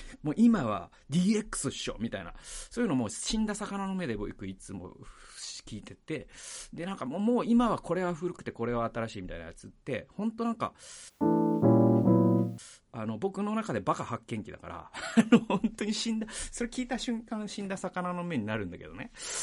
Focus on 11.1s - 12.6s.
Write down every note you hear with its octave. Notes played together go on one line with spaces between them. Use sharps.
E3 A3 D4
A#2 G3 A#3 C#4 E4
A#2 F#3 B3 E4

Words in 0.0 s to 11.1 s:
もう今は DX っしょ、みたいな。そういうのも死んだ魚の目で僕いつも聞いてて、で、なんかもう今はこれは古くてこれは新しいみたいなやつって、ほんとなんか、